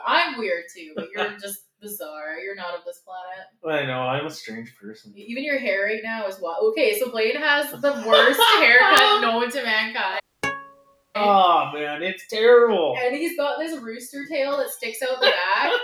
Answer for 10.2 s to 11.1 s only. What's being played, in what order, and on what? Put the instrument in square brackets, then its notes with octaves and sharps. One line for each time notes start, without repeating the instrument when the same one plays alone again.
[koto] C#5